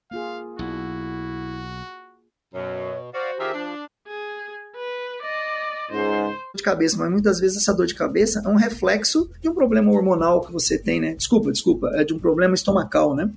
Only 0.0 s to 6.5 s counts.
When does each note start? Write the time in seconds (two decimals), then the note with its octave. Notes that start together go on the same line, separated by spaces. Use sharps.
0.11 A#3 F4 G#4 F5
0.59 B1 E4 F#4
2.54 F#2 B2 C#5
3.14 F#4 C5 D5 F5
3.39 D#3 F4 G4 G#4 A#4 E5
3.53 F3 D4
4.07 G#4
4.76 B4
5.22 D5 D#5
5.91 C#2 G#2 C5